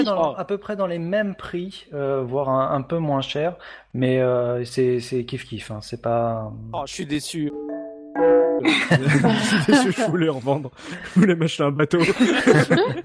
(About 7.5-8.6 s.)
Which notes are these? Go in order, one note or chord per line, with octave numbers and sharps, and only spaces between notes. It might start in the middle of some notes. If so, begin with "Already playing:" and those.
Already playing: D4 A4
E5
D4 F4 B4 F5
F5
E5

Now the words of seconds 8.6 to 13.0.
euh. je suis déçu, je voulais en vendre. Je voulais m'acheter un bateau.